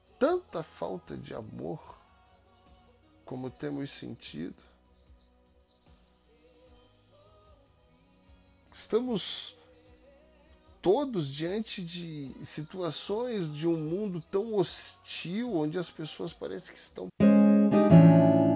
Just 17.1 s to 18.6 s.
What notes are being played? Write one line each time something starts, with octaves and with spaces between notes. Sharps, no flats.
G#3 C#4 C5
G#3 D4 D#4 G4 D#5
A2 E3 F3 C#4 D4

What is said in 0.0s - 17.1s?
tanta falta de amor como temos sentido. Estamos todos diante de situações de um mundo tão hostil, onde as pessoas parecem que estão